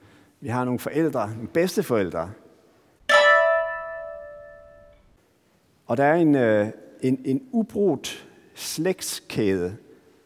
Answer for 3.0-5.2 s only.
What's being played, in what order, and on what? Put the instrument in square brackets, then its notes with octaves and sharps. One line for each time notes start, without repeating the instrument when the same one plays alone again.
[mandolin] D5 E5 B5